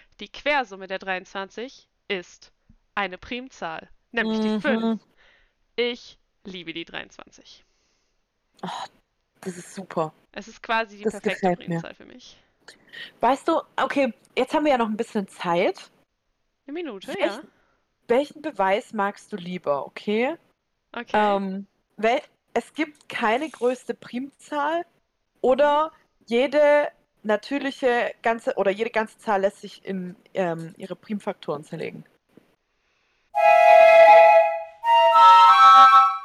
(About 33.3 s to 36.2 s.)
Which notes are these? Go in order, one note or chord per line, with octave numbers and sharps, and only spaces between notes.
E5 F5 G#5
E5 A#5
A#5 C6 E6
G5 C#6 E6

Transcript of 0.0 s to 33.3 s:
Die Quersumme der 23 ist eine Primzahl, nämlich die Mhm. 5. Ich liebe die 23. Das ist super. Es ist quasi die Das perfekte. Primzahl für mich. Weißt du, okay, jetzt haben wir ja noch ein bisschen Zeit. Eine Minute, ja. Welchen, Beweis magst du lieber, okay? Okay. Ähm, es gibt keine größte Primzahl oder jede natürliche ganze oder jede ganze Zahl lässt sich in ähm, ihre Primfaktoren zerlegen.